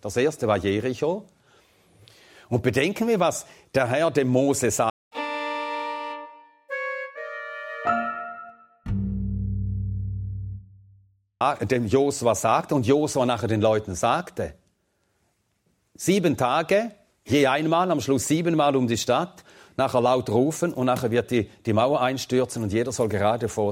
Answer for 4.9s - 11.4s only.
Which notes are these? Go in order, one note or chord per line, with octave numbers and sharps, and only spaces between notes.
D4 A#4
C5 C#5
A#4 D5 D#5
F5 E6 F6
B1 G2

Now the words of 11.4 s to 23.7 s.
dem Josua sagte und Josua nachher den Leuten sagte. Sieben Tage, je einmal, am Schluss siebenmal um die Stadt nachher laut rufen und nachher wird die, die Mauer einstürzen und jeder soll gerade vor